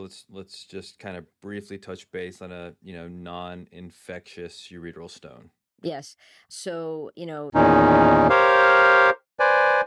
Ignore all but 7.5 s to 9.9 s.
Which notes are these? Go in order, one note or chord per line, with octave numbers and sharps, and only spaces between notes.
E2 A#2 D#3 C#4 D#4
G4 A#4 C5 C#5 F5
B4 C5 D5 G#5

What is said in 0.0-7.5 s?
let's let's just kind of briefly touch base on a you know non-infectious ureteral stone. Yes. So you know,